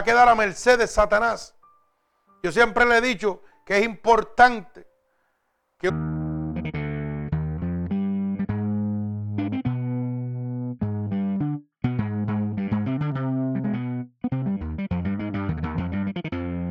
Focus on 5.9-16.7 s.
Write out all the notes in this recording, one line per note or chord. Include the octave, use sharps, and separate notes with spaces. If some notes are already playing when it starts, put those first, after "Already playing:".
Already playing: D#2 D#3
F3
D#3
D2 D3
D#2 D#3
F2 F3
G2 G3
G3
G#2 G#3
D4
C4
B2 B3
G#2 G#3
G2 G3
D3 D4
B2 B3
G#2 G#3
G#2 G#3
G2 G3
G#2 G#3
C3 C4
D3 D4
C3 C4
G3
G#3
B2 B3
B3
C3 C4
G2 G3
D#2 D#3
G3
F2 F3
G2 G3
G#2 G#3
G2 G3
D#2 D#3
D3
D#2 D#3
F2 F3
G2 G3
G3
F3
D#3
F2 F3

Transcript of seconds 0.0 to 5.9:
a quedar a merced de Satanás. Yo siempre le he dicho que es importante que